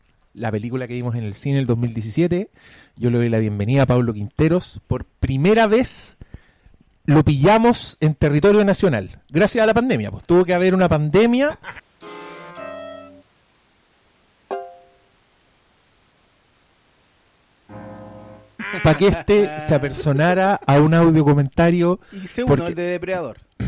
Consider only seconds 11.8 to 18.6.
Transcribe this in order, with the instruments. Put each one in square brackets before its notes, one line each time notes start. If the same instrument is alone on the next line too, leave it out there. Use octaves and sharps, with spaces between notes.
[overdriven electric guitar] E3 D4 [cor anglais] F3 [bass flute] G#4
[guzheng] F#2 G3 [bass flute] D#5 [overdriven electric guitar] E5
[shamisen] G4 C5 F5
[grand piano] A#1 G#2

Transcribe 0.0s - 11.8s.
La película que vimos en el cine en el 2017. Yo le doy la bienvenida a Pablo Quinteros. Por primera vez lo pillamos en territorio nacional, gracias a la pandemia. Pues tuvo que haber una pandemia